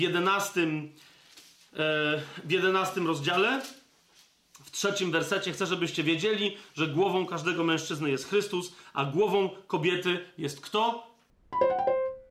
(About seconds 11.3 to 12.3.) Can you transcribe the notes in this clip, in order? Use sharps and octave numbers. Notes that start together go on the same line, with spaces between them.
B5
C5
F#5
G5
C5